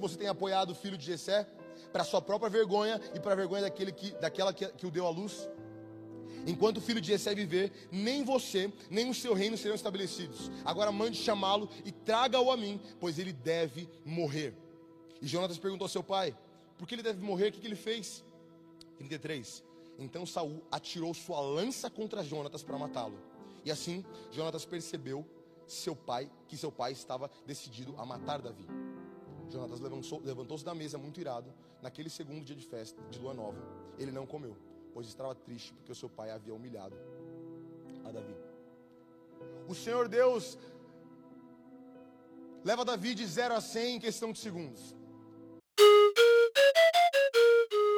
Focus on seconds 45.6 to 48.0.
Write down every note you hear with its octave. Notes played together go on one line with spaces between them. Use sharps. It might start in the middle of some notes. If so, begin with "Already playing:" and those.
G#4
A#4
C#5
E5
F5
C#5
A#4
G#4